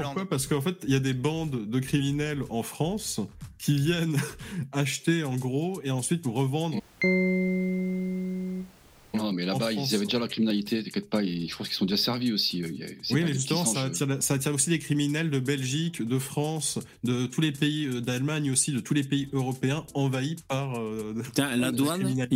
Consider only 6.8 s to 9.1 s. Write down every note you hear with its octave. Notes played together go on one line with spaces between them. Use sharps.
F#3 C7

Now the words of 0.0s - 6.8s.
pourquoi Parce qu'en fait, il y a des bandes de criminels en France qui viennent acheter en gros et ensuite revendre.